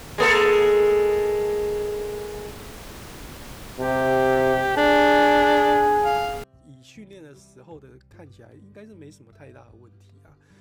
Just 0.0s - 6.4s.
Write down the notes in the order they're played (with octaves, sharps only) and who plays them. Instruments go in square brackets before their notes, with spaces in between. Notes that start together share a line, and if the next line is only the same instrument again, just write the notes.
[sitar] G#3 A#3 A4
[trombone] C3 [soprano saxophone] G4
[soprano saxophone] D4 [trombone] G#4
[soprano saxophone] F5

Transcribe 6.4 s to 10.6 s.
以训练的时候的看起来应该是没什么太大的问题啊。